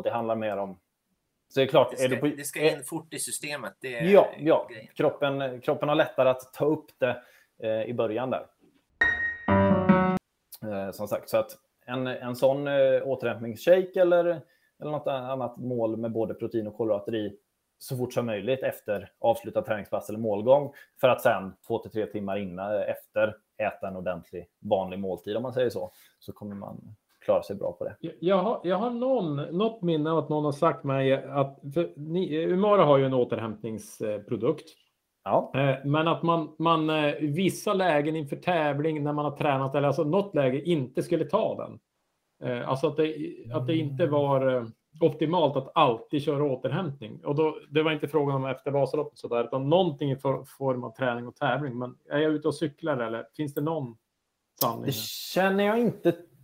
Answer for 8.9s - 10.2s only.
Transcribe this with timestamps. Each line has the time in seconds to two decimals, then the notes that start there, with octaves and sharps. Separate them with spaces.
9.01 A#6
9.48 G2
9.70 F#3
9.89 F#3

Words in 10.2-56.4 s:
Eh, som sagt, så att en, en sån eh, återhämtningsshake eller, eller något annat mål med både protein och kolhydrater i så fort som möjligt efter avslutad träningspass eller målgång för att sen två till tre timmar innan eh, efter äta en ordentlig vanlig måltid om man säger så. Så kommer man klara sig bra på det. Jag, har, jag har någon, något minne av att någon har sagt mig att ni, Umara har ju en återhämtningsprodukt. Ja, Eh, Men att man, man eh, i vissa lägen inför tävling när man har tränat eller alltså något läge inte skulle ta den. Eh, Alltså att det, att det inte var eh, optimalt att alltid köra återhämtning. Och då, det var inte frågan om efter Vasaloppet sådär, utan någonting i for- form av träning och tävling. Men är jag ute och cyklar eller finns det någon sanning? det känner jag inte